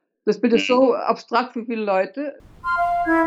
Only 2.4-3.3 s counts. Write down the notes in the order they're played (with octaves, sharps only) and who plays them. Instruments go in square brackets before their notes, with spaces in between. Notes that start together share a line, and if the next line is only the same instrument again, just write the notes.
[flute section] C6 F6
F5
E4 G#6